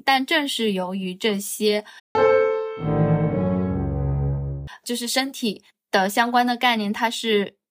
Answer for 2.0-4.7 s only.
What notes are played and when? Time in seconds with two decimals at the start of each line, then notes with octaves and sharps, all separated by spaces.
2.15 A4 C5
2.79 A1 D3 D#3
3.30 F#2 C#4
3.66 C#2